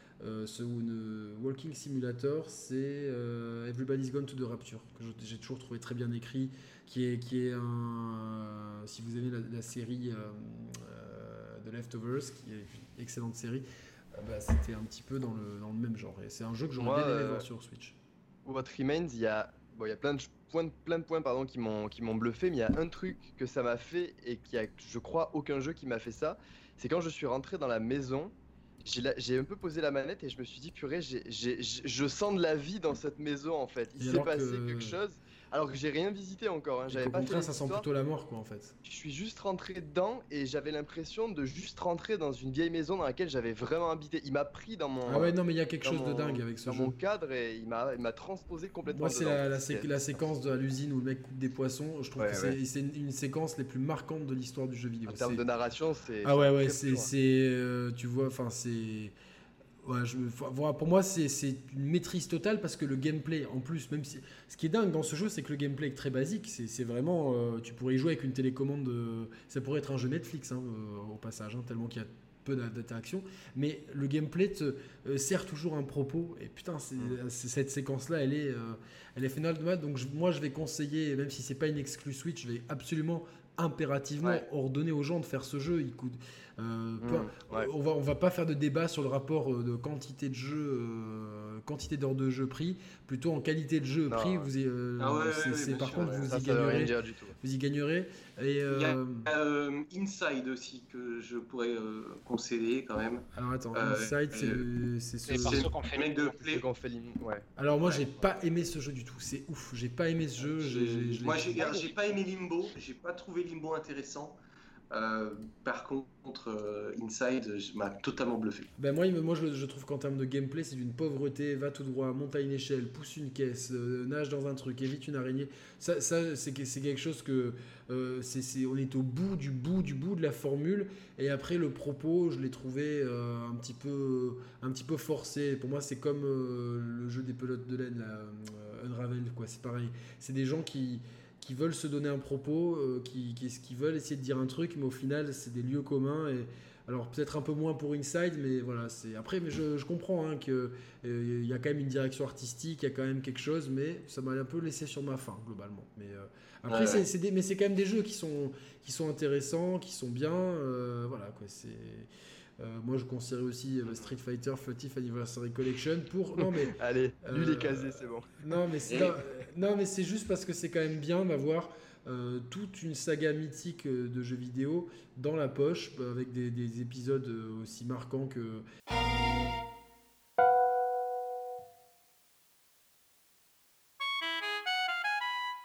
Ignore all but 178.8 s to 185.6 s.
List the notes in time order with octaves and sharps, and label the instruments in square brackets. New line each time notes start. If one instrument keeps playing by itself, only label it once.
[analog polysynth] A1 A#2 B3 [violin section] A#4 F5
[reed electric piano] B4 F5 F#5
[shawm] C#6
E4
G#4
F#5
F5
G#5
B5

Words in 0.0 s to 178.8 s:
euh, ce Walking Simulator, c'est euh, Everybody's Gone to the Rapture que j'ai toujours trouvé très bien écrit, qui est qui est un si vous aimez la, la série The Leftovers, qui est une excellente série. Ah bah, c'était un petit peu dans le, dans le même genre. Et c'est un jeu que j'aurais bien aimé voir sur Switch. What Remains, il y a, bon, il y a plein de points, plein de points pardon, qui m'ont bluffé, mais il y a un truc que ça m'a fait et qui a, je crois, aucun jeu qui m'a fait ça. C'est quand je suis rentré dans la maison, j'ai un peu posé la manette et je me suis dit, purée, je sens de la vie dans cette maison en fait. Il s'est passé quelque chose alors que j'ai rien visité encore. Hein. J'avais pas fait ça sent plutôt la mort, quoi, en fait. Je suis juste rentré dedans et j'avais l'impression de juste rentrer dans une vieille maison dans laquelle j'avais vraiment habité. Il m'a pris dans mon. Ah ouais, non, mais il y a quelque chose de dingue avec ce dans mon cadre et il m'a transposé complètement. Moi, c'est la, séquence de l'usine où le mec coupe des poissons. Je trouve que c'est une, séquence les plus marquantes de l'histoire du jeu vidéo. En termes de narration, c'est. Ah ouais, ouais, c'est. Euh, tu vois, enfin, c'est Ouais, je, pour moi, c'est une maîtrise totale parce que le gameplay, en plus, même si. Ce qui est dingue dans ce jeu, c'est que le gameplay est très basique. C'est vraiment. Euh, tu pourrais y jouer avec une télécommande. ça pourrait être un jeu Netflix, hein, euh, au passage, hein, tellement qu'il y a peu d'interaction, mais le gameplay te euh, sert toujours un propos. Et putain, cette séquence-là, elle est, elle est phénoménale. Donc moi, je vais conseiller, même si c'est pas une exclue Switch, je vais absolument impérativement ordonner aux gens de faire ce jeu. Il coûte, euh, mmh, on va on va pas faire de débat sur le rapport euh, de quantité de jeu, euh, quantité d'heures de jeu prix, plutôt en qualité de jeu prix. Vous ah c'est par contre vous y gagnerez. Vous y gagnerez. Et, Il y a Inside aussi que je pourrais conseiller quand même. Alors attends, Inside c'est c'est ce qu'on fait de Alors moi j'ai pas aimé ce jeu du tout. C'est ouf. J'ai pas aimé ce jeu. Moi j'ai pas aimé Limbo. J'ai pas trouvé Limbo intéressant. Euh, par contre, euh, Inside m'a totalement bluffé. Ben moi, moi je, trouve qu'en termes de gameplay, c'est d'une pauvreté. Va tout droit, monte à une échelle, pousse une caisse, euh, nage dans un truc, évite une araignée. Ça, c'est quelque chose que. c'est on est au bout du bout du bout de la formule. Et après, le propos, je l'ai trouvé un, petit peu, un petit peu forcé. Pour moi, c'est comme le jeu des pelotes de laine, Unravel, quoi. C'est pareil. C'est des gens qui qui veulent se donner un propos, euh, qui, qui, veulent essayer de dire un truc, mais au final, c'est des lieux communs. Et, alors peut-être un peu moins pour Inside, mais voilà, c'est après, mais je, je comprends hein, que euh, y a quand même une direction artistique, il y a quand même quelque chose, mais ça m'a un peu laissé sur ma faim globalement. Mais euh, après, c'est mais c'est quand même des jeux qui sont qui sont intéressants, qui sont bien, voilà quoi. C'est moi, je conseillerais aussi Street Fighter 30th Anniversary Collection pour. Non, mais. Allez, lui, les casé, c'est bon. Non, mais c'est. Non, mais c'est juste parce que c'est quand même bien d'avoir euh, toute une saga mythique euh, de jeux vidéo dans la poche, bah, avec des, épisodes euh, aussi marquants que